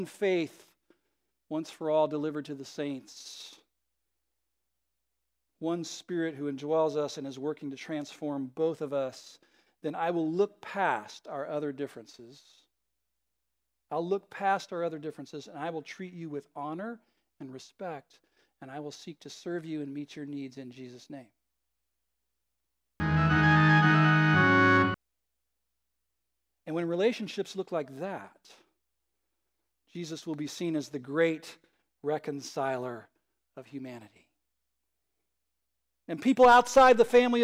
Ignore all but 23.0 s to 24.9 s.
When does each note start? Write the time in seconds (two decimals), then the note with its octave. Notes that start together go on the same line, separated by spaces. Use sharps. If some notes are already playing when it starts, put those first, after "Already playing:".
Already playing: E2 D#3 G#3
23.17 E5
23.29 D#3 G#3 D#4 F#5
23.43 G#5
23.56 A5
23.69 G#5
23.82 D#3 G#3 D#4 F#5
23.94 E5
24.04 F#5
24.34 G#2 F#3 C#4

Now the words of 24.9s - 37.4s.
And when relationships look like that, Jesus will be seen as the great reconciler of humanity. And people outside the family